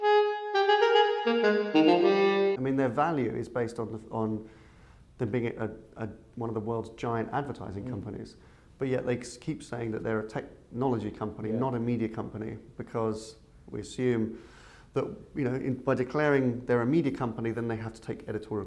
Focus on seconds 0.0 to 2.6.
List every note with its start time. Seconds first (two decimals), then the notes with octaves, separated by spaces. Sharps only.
0.02 G#4
0.55 G4
0.69 G#4
0.82 A#4
0.95 G#4
1.26 A#3
1.43 G#3
1.75 D#3
1.88 F3
2.02 G3